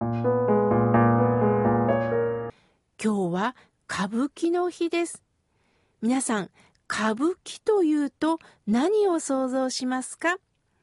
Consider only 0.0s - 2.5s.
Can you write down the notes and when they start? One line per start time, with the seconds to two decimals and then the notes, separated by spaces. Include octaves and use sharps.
0.01 A#2
0.24 B3
0.48 G#3
0.71 A#2
0.94 A#2
1.18 B3
1.41 G#3
1.65 A#2
1.89 C#5
2.11 A#4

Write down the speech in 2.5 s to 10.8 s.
今日は歌舞伎の日です。皆さん、歌舞伎というと何を想像しますか？